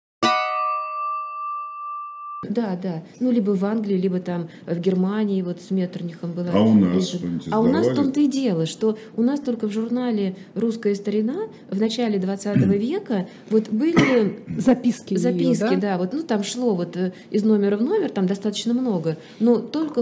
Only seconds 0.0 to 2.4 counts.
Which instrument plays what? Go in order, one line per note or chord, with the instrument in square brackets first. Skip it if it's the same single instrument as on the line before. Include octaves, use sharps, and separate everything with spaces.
[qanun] D#5 F#5 B5 [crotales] D6